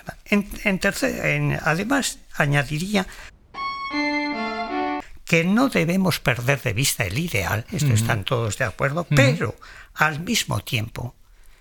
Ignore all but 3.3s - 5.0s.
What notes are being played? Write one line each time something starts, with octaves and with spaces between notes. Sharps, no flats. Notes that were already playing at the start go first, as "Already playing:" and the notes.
C#6
D4 C7
A3 F5
D4 F#4